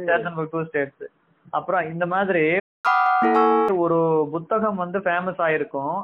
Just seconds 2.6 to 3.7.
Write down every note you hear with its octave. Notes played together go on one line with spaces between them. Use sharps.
F#5 G5 B5 D6 D#6 F6
F#5
A#3 E4 A4
A4 G#5 C#6 E6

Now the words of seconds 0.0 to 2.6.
சேத்தன் பகத் டூ ஸ்டேட்ஸ் அப்புறம் இந்த மாதிரி